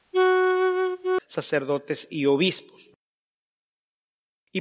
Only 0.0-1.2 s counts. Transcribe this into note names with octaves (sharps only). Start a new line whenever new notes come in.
F#4
F#4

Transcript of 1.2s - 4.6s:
sacerdotes y obispos. Y